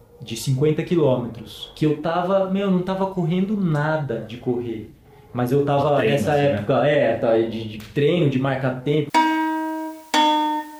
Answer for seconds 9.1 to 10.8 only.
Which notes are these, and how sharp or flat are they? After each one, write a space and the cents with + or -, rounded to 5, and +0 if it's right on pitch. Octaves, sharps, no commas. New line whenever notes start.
D#4 +30
D#4 -40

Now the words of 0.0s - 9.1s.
de 50 quilômetros. Que eu tava, meu, não tava correndo nada de correr. Mas eu tava Treino, nessa assim, né? época, é, tá, de, de treino, de marcar tempo.